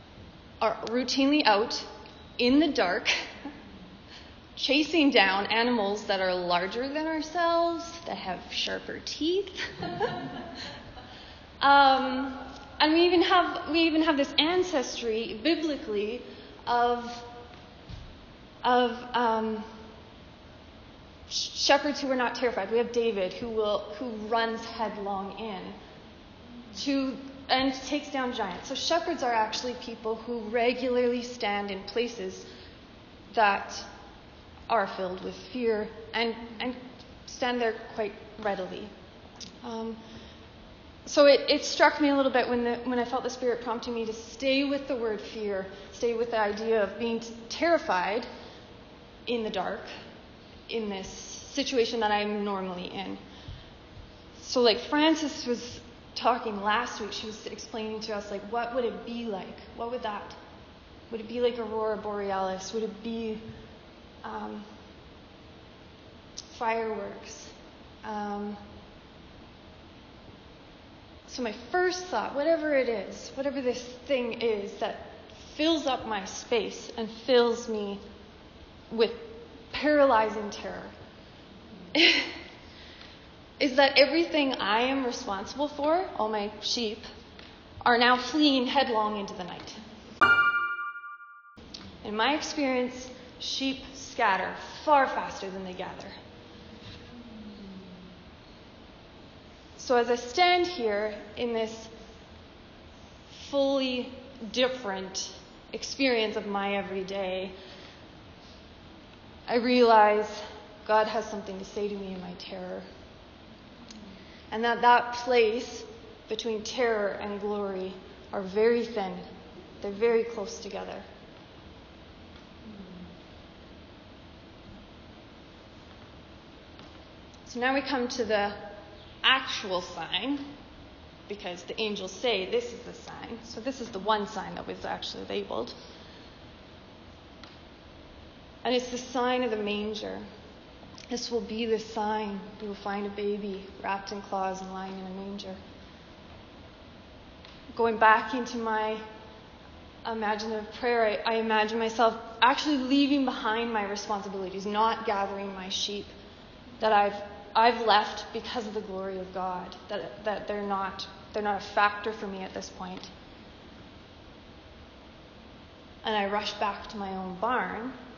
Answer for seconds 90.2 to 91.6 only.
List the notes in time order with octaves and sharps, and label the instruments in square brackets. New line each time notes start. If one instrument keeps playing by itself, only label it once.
[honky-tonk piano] D6 F6